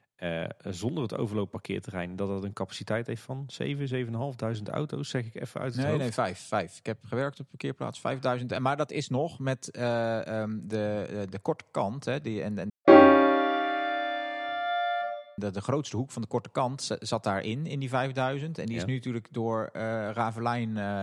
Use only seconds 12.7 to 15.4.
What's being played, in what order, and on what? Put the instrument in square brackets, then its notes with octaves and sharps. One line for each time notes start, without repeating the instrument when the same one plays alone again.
[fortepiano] C#4 D#4 G4 [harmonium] D5 F5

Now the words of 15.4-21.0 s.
de, de grootste hoek van de korte kant zat daarin, in die 5000. En die ja. is nu natuurlijk door uh, Ravelijn